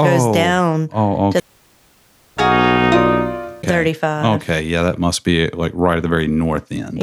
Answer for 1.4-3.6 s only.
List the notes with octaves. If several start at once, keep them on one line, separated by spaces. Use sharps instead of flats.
B1 D#4 F#4 G#4 F5
F4 D5 D#6